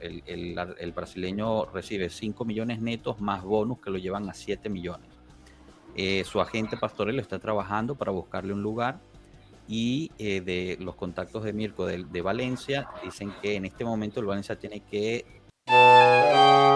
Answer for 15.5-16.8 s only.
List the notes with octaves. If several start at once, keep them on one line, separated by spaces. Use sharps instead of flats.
B2 A5
G#5
D3
C#3 G5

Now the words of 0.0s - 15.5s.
El, el, el brasileño recibe 5 millones netos más bonus que lo llevan a 7 millones. Eh, su agente pastorel está trabajando para buscarle un lugar y eh, de los contactos de Mirko de, Valencia dicen que en este momento el Valencia tiene que